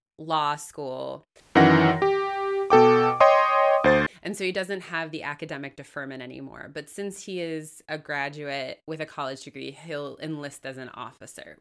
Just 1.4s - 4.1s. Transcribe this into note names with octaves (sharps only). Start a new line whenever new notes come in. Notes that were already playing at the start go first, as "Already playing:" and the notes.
F#2 D#3 E3 F#5 A#6
G4
B2 A4 G5 D6
C#5 D#5 G5 C6 D#6
D2 C5 A6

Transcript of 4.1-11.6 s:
and so he doesn't have the academic deferment anymore. But since he is a graduate with a college degree, he'll enlist as an officer,